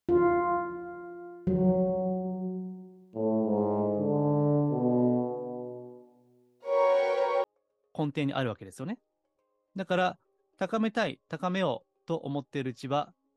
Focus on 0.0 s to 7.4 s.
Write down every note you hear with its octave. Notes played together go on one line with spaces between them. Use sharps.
F4
F#3
A2
G#2
D3
B2
F#4 A#4 B4 C#5 G5 C#6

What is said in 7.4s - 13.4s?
根底にあるわけですよね。だから、高めたい、高めようと思っているうちは、